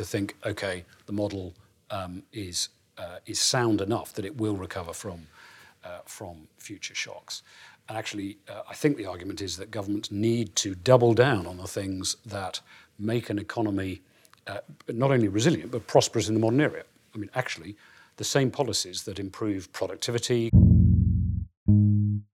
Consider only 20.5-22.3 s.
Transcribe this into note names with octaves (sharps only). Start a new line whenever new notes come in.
B1 F2 A2
G#2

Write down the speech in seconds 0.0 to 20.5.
think, okay, the model um, is uh, is sound enough that it will recover from, uh, from future shocks. And actually, uh, I think the argument is that governments need to double down on the things that make an economy uh, not only resilient but prosperous in the modern era. I mean, actually, the same policies that improve productivity,